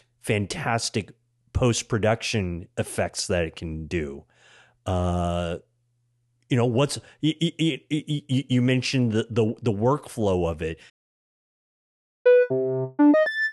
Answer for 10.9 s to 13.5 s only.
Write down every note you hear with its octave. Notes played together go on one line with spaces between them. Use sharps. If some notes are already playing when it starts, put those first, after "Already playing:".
B4
C3
D4
D#5
A6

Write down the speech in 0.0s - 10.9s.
fantastic post production effects that it can do? Uh, you know what's you, you, you, you mentioned the, the the workflow of it.